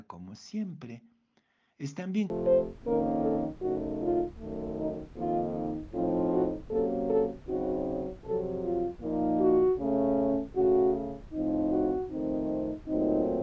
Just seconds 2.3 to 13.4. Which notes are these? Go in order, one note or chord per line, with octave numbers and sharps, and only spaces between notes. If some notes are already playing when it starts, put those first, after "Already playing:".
Already playing: C3 F3 A3
C5
F2 D#3 A#3 C#4 A#4
A4
F#2 C#3 A3 D#4 F#4
F4
F#2 D#3 A3
D#4
F2 D#3 A#3 D#4 F4
A2 F3 C4 D#4 F4
F#4
C3 F#3 A#3 C#4 A4
A4
C#3 F#3 C4 D#4 F#4
F2 C3 F#3 A4
F4
A#2 F3 A#3 D#4
F#4
C#3 A3 C#4
C#3 A3 C#4 F#4
A2 F3 C4 D#4
F#4
F2 D#3 A3 C4 D#4
A#2 F#3 A3 C4 D#4